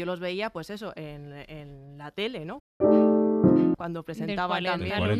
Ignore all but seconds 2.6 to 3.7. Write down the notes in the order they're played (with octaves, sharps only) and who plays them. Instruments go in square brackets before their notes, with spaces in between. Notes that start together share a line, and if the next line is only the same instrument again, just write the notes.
[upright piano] A3 D#4 G4 D5
F3 C4 D#4